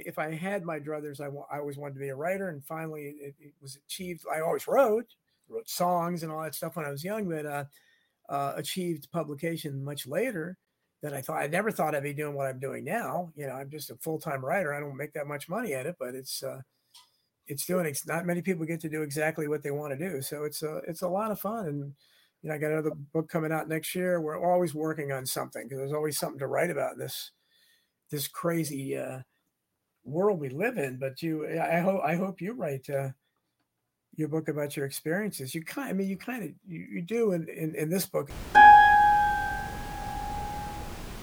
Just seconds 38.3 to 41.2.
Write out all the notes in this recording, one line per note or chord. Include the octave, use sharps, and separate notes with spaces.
G5 G#5